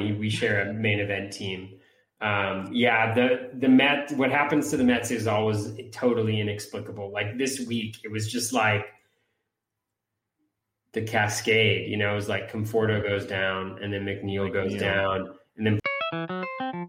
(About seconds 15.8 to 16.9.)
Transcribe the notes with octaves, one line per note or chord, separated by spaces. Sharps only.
C#5
E5
E3
F#3
C5
C4
F3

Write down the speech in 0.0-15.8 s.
He, we share a main event team. Um, yeah, the the Met. What happens to the Mets is always totally inexplicable. Like this week, it was just like the cascade. You know, it was like Conforto goes down, and then McNeil goes down, and then